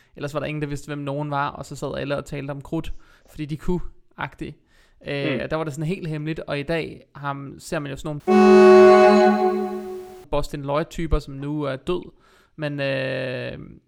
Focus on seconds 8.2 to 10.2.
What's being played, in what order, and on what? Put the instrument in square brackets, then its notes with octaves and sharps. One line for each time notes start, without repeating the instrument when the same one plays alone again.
[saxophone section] G#3 F#4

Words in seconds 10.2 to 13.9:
Boston Lloyd-typer, som nu er død, men øh,